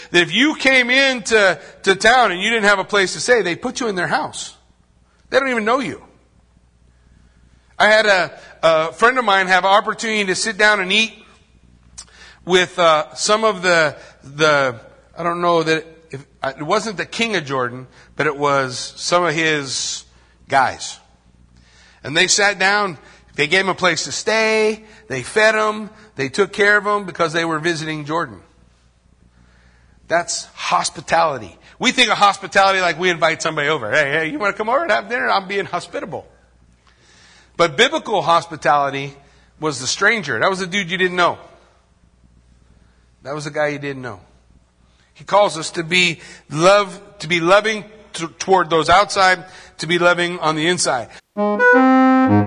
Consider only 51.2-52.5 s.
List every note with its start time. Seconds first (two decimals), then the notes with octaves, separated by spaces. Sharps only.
51.37 G#3
51.59 B4
51.74 C4
52.28 G#2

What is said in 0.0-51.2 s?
that if you came into to town and you didn't have a place to stay, they put you in their house. They don't even know you. I had a, a friend of mine have an opportunity to sit down and eat with uh, some of the the I don't know that if, it wasn't the king of Jordan, but it was some of his guys, and they sat down. They gave him a place to stay. They fed him. They took care of him because they were visiting Jordan. That's hospitality. We think of hospitality like we invite somebody over. Hey, hey, you want to come over and have dinner? I'm being hospitable. But biblical hospitality was the stranger. That was the dude you didn't know. That was the guy you didn't know. He calls us to be love, to be loving to, toward those outside, to be loving on the inside.